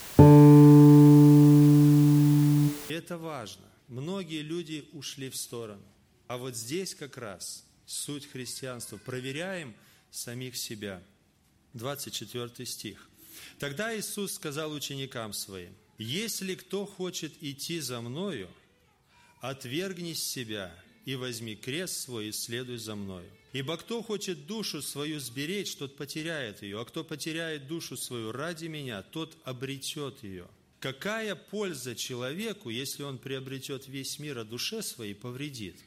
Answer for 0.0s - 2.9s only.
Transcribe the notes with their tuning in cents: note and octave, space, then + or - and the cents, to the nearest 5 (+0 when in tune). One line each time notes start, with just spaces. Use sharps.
D3 +0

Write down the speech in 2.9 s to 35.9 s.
это важно. Многие люди ушли в сторону. А вот здесь как раз суть христианства. Проверяем самих себя. 24 стих. Тогда Иисус сказал ученикам своим, «Если кто хочет идти за Мною, отвергнись себя и возьми крест свой и следуй за Мною. Ибо кто хочет душу свою сберечь, тот потеряет ее, а кто потеряет душу свою ради Меня, тот обретет ее». Какая польза человеку, если он приобретет весь мир, а душе своей повредит?